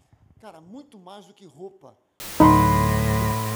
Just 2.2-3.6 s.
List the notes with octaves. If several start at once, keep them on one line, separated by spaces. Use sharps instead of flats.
D2 A2 F#3 D#4 B4 F#5 C6